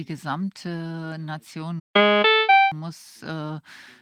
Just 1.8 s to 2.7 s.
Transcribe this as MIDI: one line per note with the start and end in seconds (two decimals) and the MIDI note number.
1.95 2.20 56
2.24 2.43 69
2.49 2.67 79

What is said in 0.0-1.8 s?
die gesamte Nation